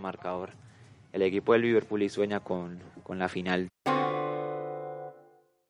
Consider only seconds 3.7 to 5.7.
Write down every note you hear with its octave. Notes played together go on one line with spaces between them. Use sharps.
D3 B3 C4 F4 F#4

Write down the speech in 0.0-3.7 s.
marcador. El equipo del Liverpool y sueña con, con la final